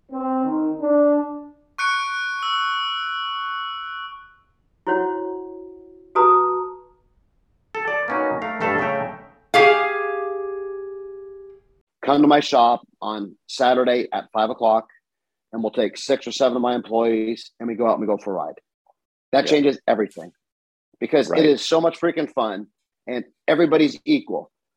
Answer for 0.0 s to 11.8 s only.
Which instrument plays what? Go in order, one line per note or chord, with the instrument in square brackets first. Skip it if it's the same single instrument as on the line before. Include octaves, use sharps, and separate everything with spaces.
[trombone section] C4
D#3
D4
[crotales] C#6 F#6 C#7 D7
E6
[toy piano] E4 F#4 C5 C#5 F#5
F#4 A4 B4 A5 A#5 D#6
[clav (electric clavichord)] A4
D5
A#3 B3 C#4 D#4 F#4
A3 A#4 F5
G2 A3 A4 E5 F5
C#3 A3 G#4 E5 G5 A#5
[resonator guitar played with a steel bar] G4 G#4 F5